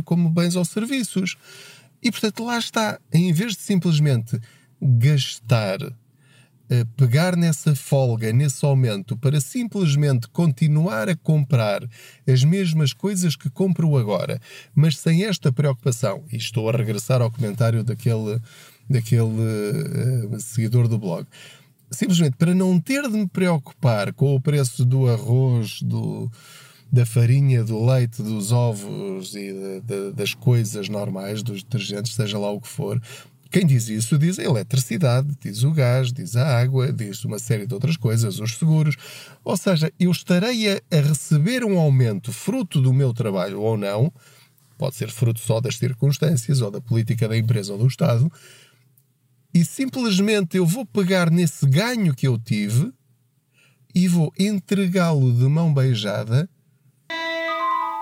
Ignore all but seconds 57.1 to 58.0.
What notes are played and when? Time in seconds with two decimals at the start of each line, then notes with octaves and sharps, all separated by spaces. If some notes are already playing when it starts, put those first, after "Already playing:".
Already playing: E4
57.48 D#6
57.59 C6
57.71 B5
57.82 A5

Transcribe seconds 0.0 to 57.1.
como bens ou serviços. E portanto, lá está. Em vez de simplesmente gastar, pegar nessa folga, nesse aumento, para simplesmente continuar a comprar as mesmas coisas que compro agora, mas sem esta preocupação, e estou a regressar ao comentário daquele daquele uh, seguidor do blog. simplesmente para não ter de me preocupar com o preço do arroz, do, da farinha, do leite, dos ovos e de, de, das coisas normais, dos detergentes, seja lá o que for, quem diz isso diz a eletricidade, diz o gás, diz a água, diz uma série de outras coisas, os seguros. Ou seja, eu estarei a, a receber um aumento fruto do meu trabalho ou não, pode ser fruto só das circunstâncias ou da política da empresa ou do Estado, e simplesmente eu vou pegar nesse ganho que eu tive e vou entregá-lo de mão beijada